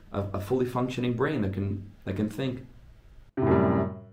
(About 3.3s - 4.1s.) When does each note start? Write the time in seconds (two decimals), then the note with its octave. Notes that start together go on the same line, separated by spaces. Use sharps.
3.37 C3
3.42 A2
3.47 F#2
3.51 G3